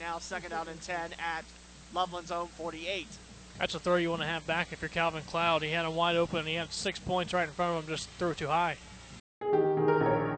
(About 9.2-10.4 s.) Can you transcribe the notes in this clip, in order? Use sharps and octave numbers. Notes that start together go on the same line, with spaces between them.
G#4
D#3 G4
D#3 G#4
A#4
A#1
C#5